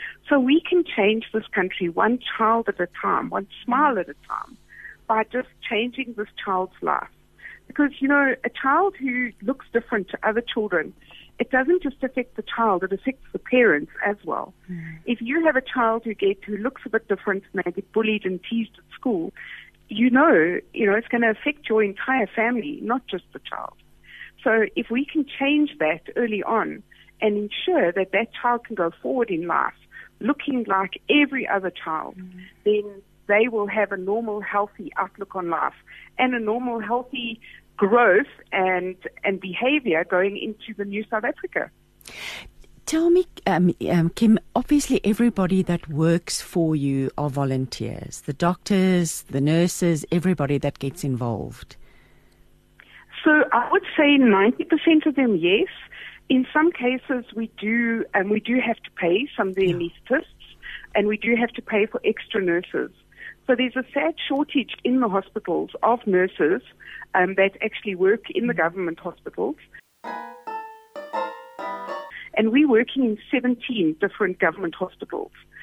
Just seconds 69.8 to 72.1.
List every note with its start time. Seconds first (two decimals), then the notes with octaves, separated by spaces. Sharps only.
70.04 A#3 B4 G#5
70.47 A4
70.96 D5
71.13 A#4 C5 E5 A5 A#5
71.59 G3 B3 E4
71.88 C#5 D5 E5 A#5